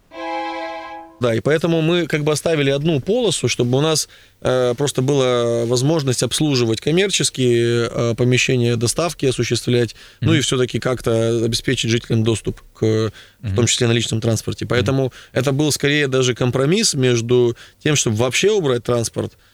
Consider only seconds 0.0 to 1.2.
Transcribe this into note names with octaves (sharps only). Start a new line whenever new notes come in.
E4 C5 G5 G#5 C6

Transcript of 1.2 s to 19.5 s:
да. И поэтому мы как бы оставили одну полосу, чтобы у нас э, просто была возможность обслуживать коммерческие э, помещения, доставки осуществлять, mm-hmm. ну и все-таки как-то обеспечить жителям доступ к, mm-hmm. в том числе на личном транспорте. Поэтому mm-hmm. это был скорее даже компромисс между тем, чтобы вообще убрать транспорт,